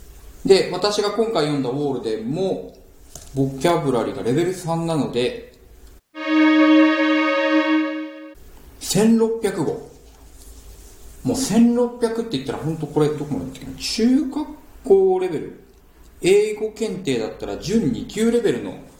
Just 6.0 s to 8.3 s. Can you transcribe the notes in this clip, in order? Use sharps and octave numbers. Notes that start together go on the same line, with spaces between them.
D#4 C#5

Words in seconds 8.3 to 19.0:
1600語。もう1600って言ったら本当これどこまで言って中学 校レベル。英語検定だったら準2級レベルの